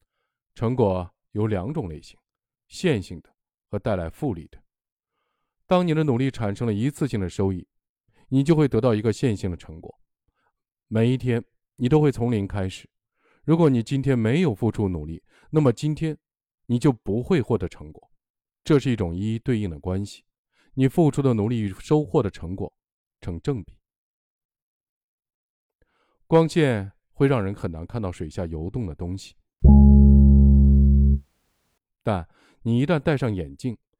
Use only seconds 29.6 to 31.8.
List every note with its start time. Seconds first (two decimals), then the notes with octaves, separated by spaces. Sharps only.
29.64 C#2 G#3